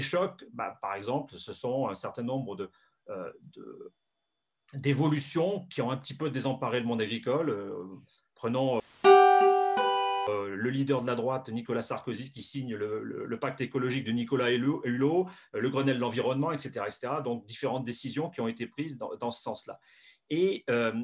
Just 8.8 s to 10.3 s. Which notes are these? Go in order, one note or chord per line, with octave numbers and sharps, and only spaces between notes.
G4 F#5
G4
B4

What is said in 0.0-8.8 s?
chocs, bah, par exemple, ce sont un certain nombre de, d'évolutions qui ont un petit peu désemparé le monde agricole. Prenons